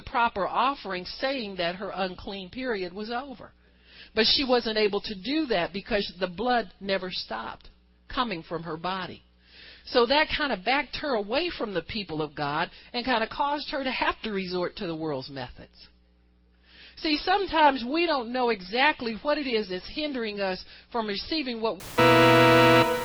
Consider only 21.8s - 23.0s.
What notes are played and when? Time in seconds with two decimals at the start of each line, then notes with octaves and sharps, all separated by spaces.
21.98 B2 A#3 E4 B4